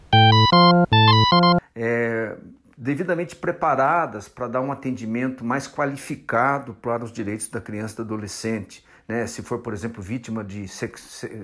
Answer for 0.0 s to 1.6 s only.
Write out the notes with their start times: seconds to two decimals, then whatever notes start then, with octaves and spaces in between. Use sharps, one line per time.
0.13 A2 G5
0.32 B5
0.52 F3 C6
0.92 A2 A5
1.08 C6
1.13 B5
1.32 F3 C6
1.43 C6